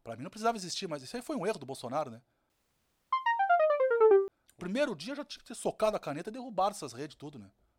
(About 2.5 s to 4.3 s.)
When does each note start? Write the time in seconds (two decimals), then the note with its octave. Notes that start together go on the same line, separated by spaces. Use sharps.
3.12 C6
3.26 A#5
3.39 G5
3.49 F5
3.59 D#5
3.70 D5
3.80 C5
3.90 A#4
4.00 A4
4.11 G4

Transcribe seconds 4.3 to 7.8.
Primeiro dia já tinha que ter socado a caneta e derrubado essas redes tudo, né?